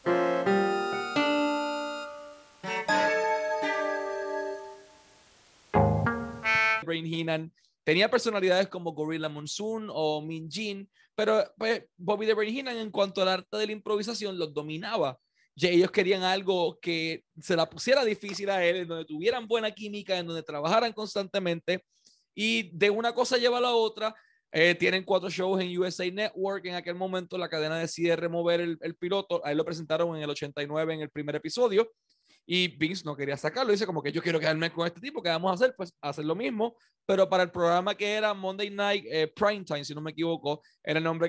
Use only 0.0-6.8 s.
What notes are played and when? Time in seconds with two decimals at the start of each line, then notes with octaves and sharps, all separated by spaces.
0.06 F3 A#3 C#4 C5 E5
0.46 G3 D#6 F6
0.93 F#5
1.16 D4
2.63 F#3 A3
2.88 F#2 A2 C3 D#5 A5 G#6
3.07 A4
3.62 D4 G4
5.74 D#2 G#2 G#4
6.06 A#3
6.44 A3